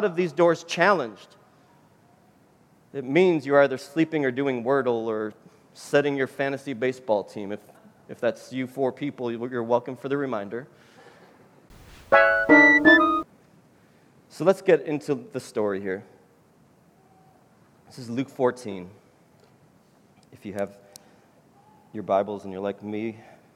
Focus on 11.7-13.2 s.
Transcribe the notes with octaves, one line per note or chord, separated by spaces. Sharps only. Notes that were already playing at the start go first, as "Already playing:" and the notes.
C#5 E5 G#5 F#6
D4 D#4 A#4 B6
D#4 E4 A6
D#6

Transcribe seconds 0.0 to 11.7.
of these doors challenged, it means you're either sleeping or doing Wordle or setting your fantasy baseball team. If, if that's you four people, you're welcome for the reminder.